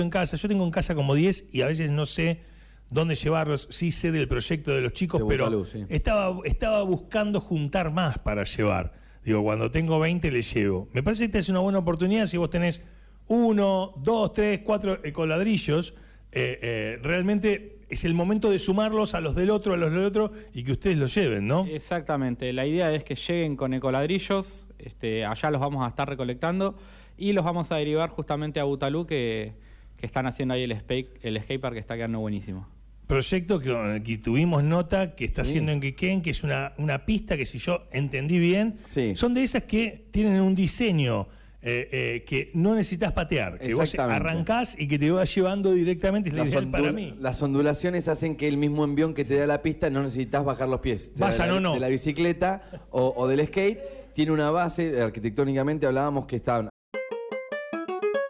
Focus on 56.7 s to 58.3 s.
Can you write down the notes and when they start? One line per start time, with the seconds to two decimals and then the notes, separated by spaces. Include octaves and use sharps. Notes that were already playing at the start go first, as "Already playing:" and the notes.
56.94 C5
57.11 A#4
57.32 C5
57.52 D5
57.73 E4
57.88 F#4
58.02 G#4
58.14 C#5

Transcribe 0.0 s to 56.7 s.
en casa, yo tengo en casa como 10 y a veces no sé dónde llevarlos, sí sé del proyecto de los chicos, De pero sí. estaba, estaba buscando juntar más para llevar. Digo, cuando tengo 20 le llevo. Me parece que esta es una buena oportunidad si vos tenés uno, dos, tres, cuatro ecoladrillos. eh, eh, realmente es el momento de sumarlos a los del otro, a los del otro y que ustedes los lleven, ¿no? Exactamente, la idea es que lleguen con ecoladrillos, este, allá los vamos a estar recolectando y los vamos a derivar justamente a Butalú que, que están haciendo ahí el, skate, el skatepark que está quedando buenísimo. Proyecto que, tuvimos nota que está Sí. haciendo en Quequén, que es una, una pista que si yo entendí bien, Sí. son de esas que tienen un diseño eh, eh, que no necesitas patear, que vos arrancás y que te va llevando directamente, es la ideal para mí. las ondulaciones hacen que el mismo envión que te da la pista no necesitas bajar los pies. sea Vayan de la, o no. De la bicicleta o, o del skate. Tiene una base, arquitectónicamente hablábamos que estaban